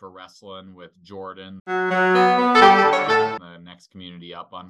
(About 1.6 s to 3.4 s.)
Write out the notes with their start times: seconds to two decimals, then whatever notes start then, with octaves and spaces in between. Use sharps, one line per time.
1.68 F#3
1.91 F#3
2.15 B3
2.38 B3
2.53 A4
2.61 G3 G4
2.76 A4
2.84 D3
2.92 C#5
3.07 A2 A4